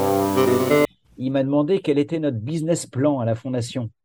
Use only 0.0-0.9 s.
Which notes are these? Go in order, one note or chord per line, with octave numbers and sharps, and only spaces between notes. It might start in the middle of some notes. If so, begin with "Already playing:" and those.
Already playing: G2 C3
C3
B2
C3
D3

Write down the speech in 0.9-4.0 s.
il m'a demandé quel était notre business plan à la fondation.